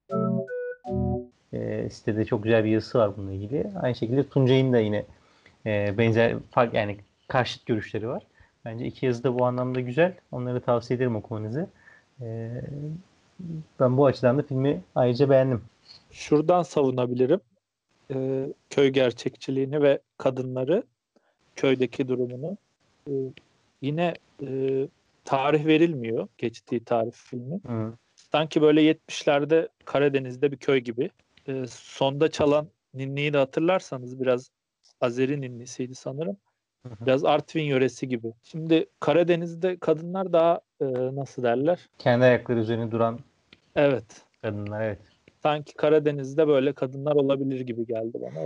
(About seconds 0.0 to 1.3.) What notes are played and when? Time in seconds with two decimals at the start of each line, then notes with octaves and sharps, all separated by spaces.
0.11 C3 F#3 A3 A4
0.49 B4
0.86 E2 B2 G3 B3